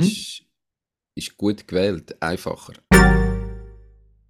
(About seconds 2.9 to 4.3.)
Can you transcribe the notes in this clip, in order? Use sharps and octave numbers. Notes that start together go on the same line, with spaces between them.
G#1 F#3 F#4 G4 A#4 A6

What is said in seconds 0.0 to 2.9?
ist, ist gut gewählt, einfacher.